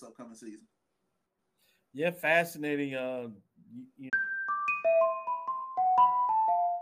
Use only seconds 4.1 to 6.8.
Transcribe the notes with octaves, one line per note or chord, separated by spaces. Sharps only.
G6
D6
D#7
E5
C6
B5
C6
F#5
B5
A5
F5